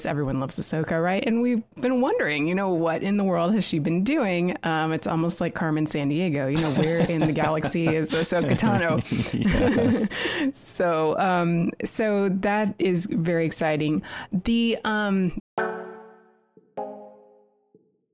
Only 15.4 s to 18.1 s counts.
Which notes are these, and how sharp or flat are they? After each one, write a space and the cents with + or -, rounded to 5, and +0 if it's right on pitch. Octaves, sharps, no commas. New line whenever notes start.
F#3 +5 A3 +0
G#3 +0 C4 +0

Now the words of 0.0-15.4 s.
everyone loves Ahsoka, right? And we've been wondering, you know, what in the world has she been doing? Um, it's almost like Carmen Sandiego, you know, where in the galaxy is Ahsoka Tano? so, um, so that is very exciting. The um,